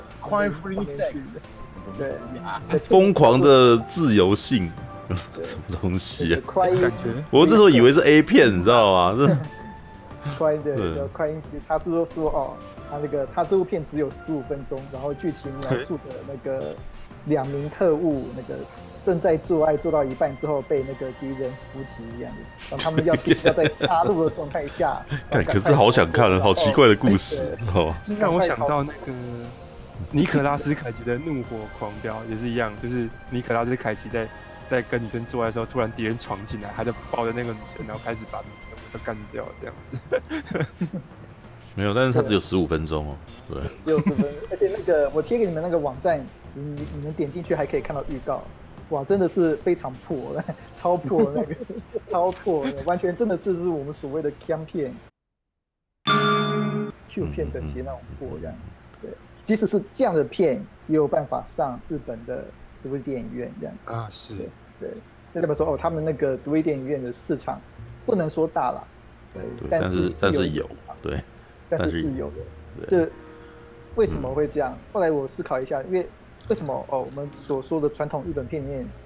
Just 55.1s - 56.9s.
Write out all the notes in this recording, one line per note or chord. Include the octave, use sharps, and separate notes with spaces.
D2 G#3 D6 F6